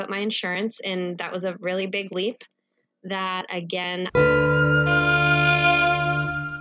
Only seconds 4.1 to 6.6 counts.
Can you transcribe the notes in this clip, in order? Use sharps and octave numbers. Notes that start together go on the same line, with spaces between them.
D2 D3 B4 F6
F4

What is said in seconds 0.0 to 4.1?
up my insurance. And that was a really big leap. That again,